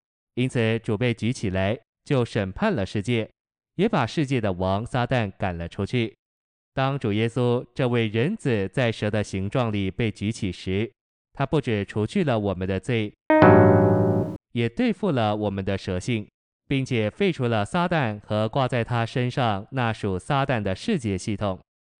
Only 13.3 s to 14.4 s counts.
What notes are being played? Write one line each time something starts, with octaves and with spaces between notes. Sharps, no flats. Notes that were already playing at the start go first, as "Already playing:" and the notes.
Already playing: D#4
A1 G2 F#3